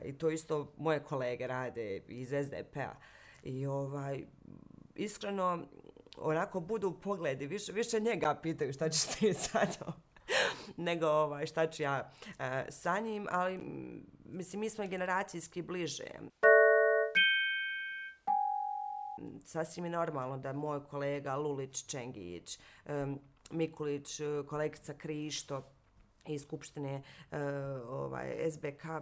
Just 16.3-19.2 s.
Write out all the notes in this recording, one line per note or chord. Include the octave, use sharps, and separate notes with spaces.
A4 D5 E5 C#6 F#6 A#6
G6 C#7 D#7 G7
G5 G#5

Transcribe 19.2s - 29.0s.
Sasvim je normalno da moj kolega Lulić Čengić e, Mikulić e, kolegica Krišto i Skupštine uh, ovaj, SBK